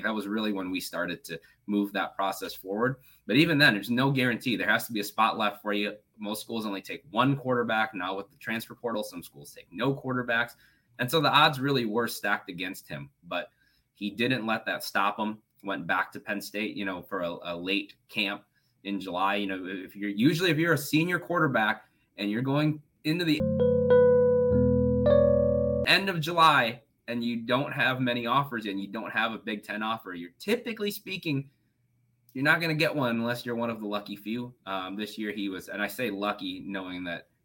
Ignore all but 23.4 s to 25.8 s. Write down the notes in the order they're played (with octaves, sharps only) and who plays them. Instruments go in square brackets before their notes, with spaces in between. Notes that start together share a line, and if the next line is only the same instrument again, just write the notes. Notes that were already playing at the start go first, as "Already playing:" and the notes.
Already playing: [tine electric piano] F#2 D3 F#3 A3 C5
B4
B4
E2 B2 G#3 B3
D5
C#5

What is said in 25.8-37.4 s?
end of July and you don't have many offers and you don't have a Big Ten offer, you're typically speaking, you're not going to get one unless you're one of the lucky few. Um, this year he was, and I say lucky, knowing that